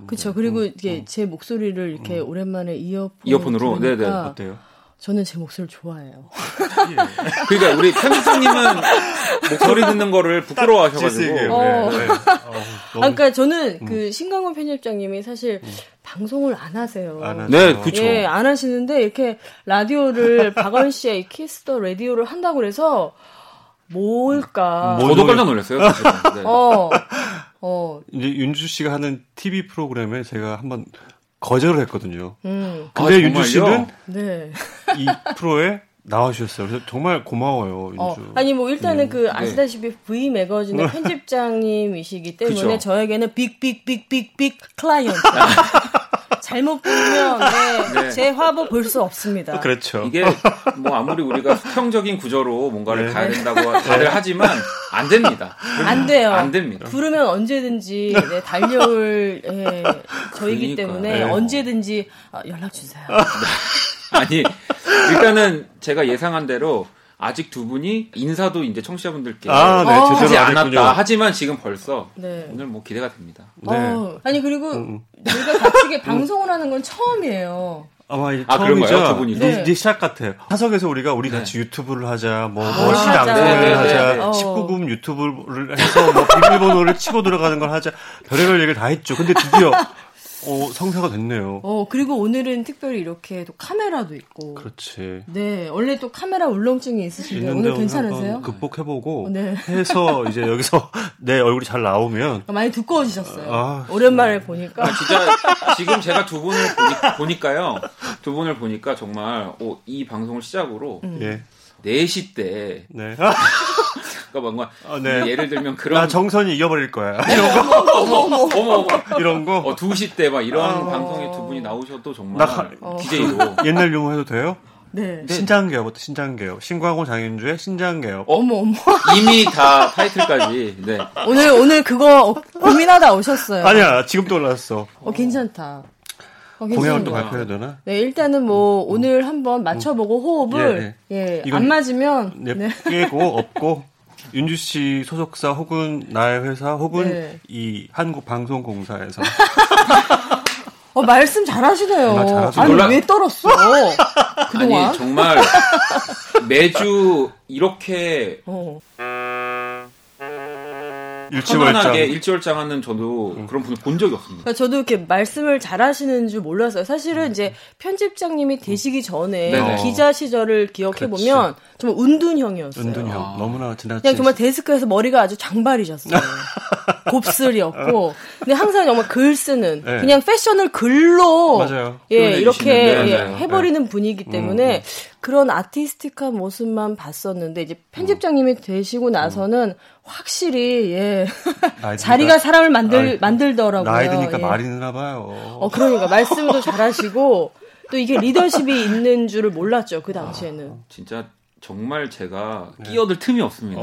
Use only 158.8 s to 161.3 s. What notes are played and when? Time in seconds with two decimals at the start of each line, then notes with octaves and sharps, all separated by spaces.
158.99 B2
160.21 C#3
160.29 D3
160.38 C#3
160.47 D3
160.55 C#3
160.65 D3
160.73 C#3
160.81 D3
160.91 C#3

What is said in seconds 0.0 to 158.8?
그렇죠. 그리고 이게 제 목소리를 이렇게 오랜만에 이어폰 이어폰 으로? 네네. 어때요? 저는 제 목소리를 좋아해요. 그러니까 우리 편집장님은 목소리 듣는 거를 부끄러워하셔가지고. 어. 네, 네. 어우, 아, 그러니까 저는 그 신강원 편집장님이 사실 방송을 안 하세요. 안. 네, 그쵸. 예, 안 하시는데 이렇게 라디오를 박원 씨의 키스 더 라디오를 한다고 그래서 뭘까? 뭐- 저도 깜짝 놀랐어요. 네. 어. 어. 이제 윤주 씨가 하는 TV 프로그램에 제가 한번 거절을 했거든요. 음. 근데 아, 윤주 씨는 정말요? 네. 이 프로에 나와주셨어요. 그래서 정말 고마워요, 윤주. 어, 아니 뭐 일단은 그 네. 아시다시피 V 매거진의 편집장님이시기 때문에 그쵸. 저에게는 빅 빅 빅 빅 빅 클라이언트. 잘못 보면 네, 네. 제 화보 볼 수 없습니다. 그렇죠. 이게 뭐 아무리 우리가 수평적인 구조로 뭔가를 네. 가야 된다고 다들 하지만 안 됩니다. 안 돼요. 안 됩니다. 부르면 언제든지 네, 달려올 예, 저이기 그러니까요. 때문에 네. 언제든지 아, 연락 주세요. 아니 일단은 제가 예상한 대로 아직 두 분이 인사도 이제 청취자분들께 아, 네, 어. 하지 않았다. 했군요. 하지만 지금 벌써 네. 오늘 뭐 기대가 됩니다. 네. 어, 아니 그리고 음. 우리가 같이 방송을 하는 건 처음이에요. 아마 이제 아, 처음이죠. 두? 이제, 네. 이제 시작 같아요. 화석에서 우리가 우리 네. 같이 유튜브를 하자, 뭐 아, 멋진 하자. 방송을 네, 네, 하자, 네, 네. 어. 19금 유튜브를 해서 뭐 비밀번호를 치고 들어가는 걸 하자, 별의별 얘기를 다 했죠. 근데 드디어 어, 성사가 됐네요. 어 그리고 오늘은 특별히 이렇게 또 카메라도 있고. 그렇지. 네, 원래 또 카메라 울렁증이 있으신데 오늘 괜찮으세요? 한번 극복해보고 어, 네. 해서 이제 여기서 내 얼굴이 잘 나오면 많이 두꺼워지셨어요. 아, 오랜만에 보니까. 진짜 지금 제가 두 분을 보니, 까요두 분을 보니까 정말 어, 이 방송을 시작으로 음. 예, 4시 때 네. 그러니까 뭔가 아, 네. 예를 들면 그런 나 정선이 이겨버릴 거야. 어머 어머 어머 이런 거 어, 2시 때 막 이런 아. 방송에 두 분이 나오셔도 정말 나 가- DJ로 옛날 용어 해도 돼요? 네. 신장개요부터 신장개요. 신광호 장윤주의 신장개요. 어머 어머. 이미 다 타이틀까지 네. 오늘 오늘 그거 고민하다 오셨어요. 아니야, 지금 떠올랐어. 어 괜찮다. 어, 공약을 또. 발표해야 되나? 네, 일단은 뭐 오늘 한번 맞춰보고 호흡을 예, 이건- 안 맞으면 네, 네. 깨고 없고 윤주 씨 소속사 혹은 나의 회사 혹은 네. 이 한국방송공사에서 어 말씀 잘하시네요. 아, 잘하시네. 아니 놀라- 왜 떨었어? 그동안. 아니 정말 매주 이렇게 어.